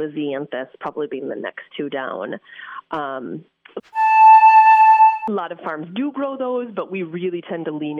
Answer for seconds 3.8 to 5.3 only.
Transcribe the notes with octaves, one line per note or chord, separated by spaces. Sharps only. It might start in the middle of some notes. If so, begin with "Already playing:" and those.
A5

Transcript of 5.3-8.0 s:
lot of farms do grow those, but we really tend to lean